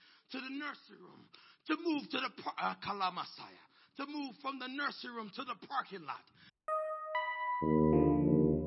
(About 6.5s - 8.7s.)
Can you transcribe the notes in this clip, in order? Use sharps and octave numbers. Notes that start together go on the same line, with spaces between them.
D#5
B5
D#2
D3 F3
D#2